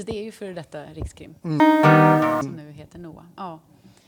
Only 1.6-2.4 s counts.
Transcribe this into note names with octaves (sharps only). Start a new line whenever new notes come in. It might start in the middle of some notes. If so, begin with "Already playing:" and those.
Already playing: D#4
D#3 G3 B3
A#2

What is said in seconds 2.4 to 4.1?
som nu heter NOA. Ja.